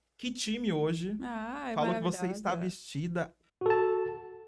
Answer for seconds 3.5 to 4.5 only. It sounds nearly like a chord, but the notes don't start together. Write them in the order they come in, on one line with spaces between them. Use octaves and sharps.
F#4 A4 A5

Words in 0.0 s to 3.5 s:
que time hoje? Ah, é Falou que você está vestida